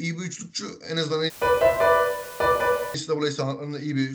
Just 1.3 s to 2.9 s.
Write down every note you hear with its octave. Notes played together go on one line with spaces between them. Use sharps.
B4 D5
C5 E5
B4 D5
B4 D5
B4 D5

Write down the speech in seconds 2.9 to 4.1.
NCAA sanatlarında iyi bir